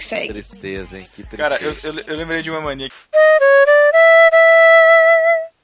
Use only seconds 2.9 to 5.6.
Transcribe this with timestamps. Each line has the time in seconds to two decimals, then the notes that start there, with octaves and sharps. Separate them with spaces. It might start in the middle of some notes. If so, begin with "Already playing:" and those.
3.14 D#5
3.40 C#5
3.66 D5
3.93 E5
4.32 E5